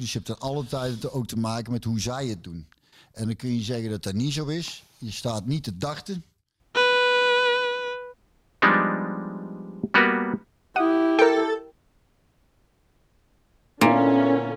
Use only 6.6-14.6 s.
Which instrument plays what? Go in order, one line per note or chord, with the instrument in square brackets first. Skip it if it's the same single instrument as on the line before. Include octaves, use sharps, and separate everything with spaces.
[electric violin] B4
[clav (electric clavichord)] F3 G3 G#3 B3 D4 D#4
G3 A#3 B3 F#4 A#4 B4
[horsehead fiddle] E4 G4 [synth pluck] F#5 D#6
[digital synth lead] A4 [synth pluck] A#4 G5
[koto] A#2 [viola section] D3 C#4 [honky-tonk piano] A#3 B3 E4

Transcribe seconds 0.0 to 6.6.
Dus je hebt ten alle tijden ook te maken met hoe zij het doen. En dan kun je zeggen dat dat niet zo is. Je staat niet te dachten.